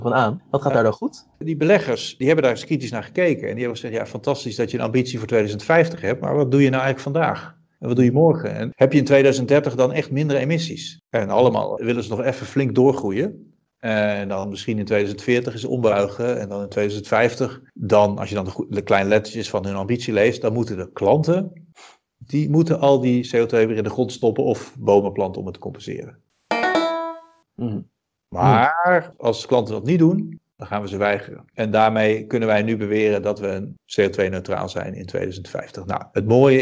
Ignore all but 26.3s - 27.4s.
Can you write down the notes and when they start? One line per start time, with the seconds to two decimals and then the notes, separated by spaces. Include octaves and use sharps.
26.51 A#3
26.63 F#4
26.75 E4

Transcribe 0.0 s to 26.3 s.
van aan. Wat gaat daar dan goed? Die beleggers, die hebben daar eens kritisch naar gekeken. En die hebben gezegd, ja, fantastisch dat je een ambitie voor 2050 hebt, maar wat doe je nou eigenlijk vandaag? En wat doe je morgen? En heb je in 2030 dan echt minder emissies? En allemaal willen ze nog even flink doorgroeien. En dan misschien in 2040 is ombuigen. En dan in 2050, dan, als je dan de, de kleine lettertjes van hun ambitie leest, dan moeten de klanten, die moeten al die CO2 weer in de grond stoppen of bomen planten om het te compenseren.